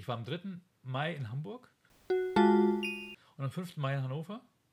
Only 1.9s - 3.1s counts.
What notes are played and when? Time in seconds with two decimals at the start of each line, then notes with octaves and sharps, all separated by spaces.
2.10 F#4
2.36 G#3 F4 F#4 A5
2.83 D#7 F7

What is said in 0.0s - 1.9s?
Ich war am 3. Mai in Hamburg